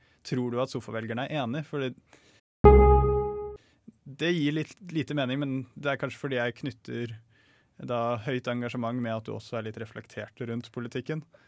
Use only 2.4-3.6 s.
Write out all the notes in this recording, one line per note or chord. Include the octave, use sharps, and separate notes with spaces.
C2 G#4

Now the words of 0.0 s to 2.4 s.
tror du at sofavelgerne er enig. For det,